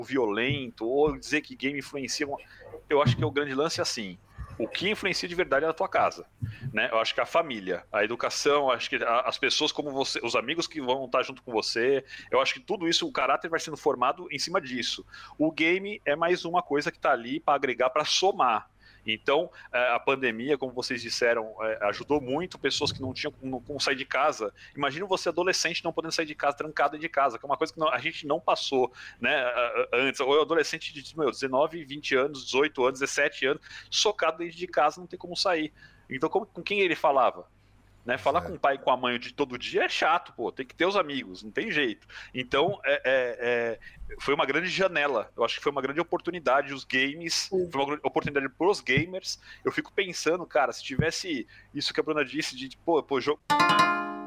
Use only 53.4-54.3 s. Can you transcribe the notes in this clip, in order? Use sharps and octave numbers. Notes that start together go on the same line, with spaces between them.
D4
F4
G#3
F4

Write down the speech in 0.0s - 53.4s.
violento ou dizer que game influencia, eu acho que o grande lance é assim o que influencia de verdade é a tua casa, né? Eu acho que a família, a educação, acho que as pessoas como você, os amigos que vão estar junto com você, eu acho que tudo isso, o caráter vai sendo formado em cima disso. O game é mais uma coisa que está ali para agregar, para somar. Então, é, a pandemia, como vocês disseram, é, ajudou muito pessoas que não tinham como sair de casa. Imagina você adolescente não podendo sair de casa, trancado de casa, que é uma coisa que não, a gente não passou, né, antes. Ou adolescente de meu, 19, 20 anos, 18 anos, 17 anos, socado dentro de casa, não tem como sair. Então, como, com quem ele falava? Né? Falar é. com o pai e com a mãe de todo dia é chato, pô. Tem que ter os amigos, não tem jeito. Então, é, é, é, foi uma grande janela. Eu acho que foi uma grande oportunidade. Os games, foi uma oportunidade pros gamers. Eu fico pensando, cara, se tivesse isso que a Bruna disse, de, pô, pô, jogo,